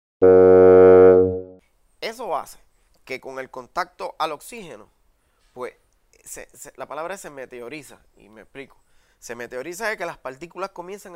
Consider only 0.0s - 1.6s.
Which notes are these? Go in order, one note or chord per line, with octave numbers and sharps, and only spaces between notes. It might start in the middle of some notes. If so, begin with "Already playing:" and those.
F#2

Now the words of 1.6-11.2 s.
Eso hace que con el contacto al oxígeno, pues se- se- la palabra se meteoriza, y me explico. Se meteoriza es que las partículas comienzan